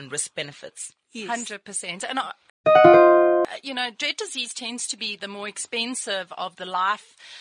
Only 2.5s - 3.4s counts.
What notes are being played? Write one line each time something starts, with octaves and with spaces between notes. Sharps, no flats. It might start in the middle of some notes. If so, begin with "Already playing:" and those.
D#5
F#5
F4
C5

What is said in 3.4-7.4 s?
you know, dread disease tends to be the more expensive of the life